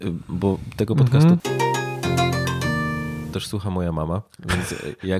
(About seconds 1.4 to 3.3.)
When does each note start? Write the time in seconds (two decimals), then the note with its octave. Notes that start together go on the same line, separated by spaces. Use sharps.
1.45 C3 G3 C4 F4 G#4 G#5
1.59 A#4 A#5
1.74 G#4 G#5
2.03 F1 F2 C3 F4 F5
2.17 F4 F5
2.33 D5
2.47 C5
2.61 D#2 D#3 A#3 D5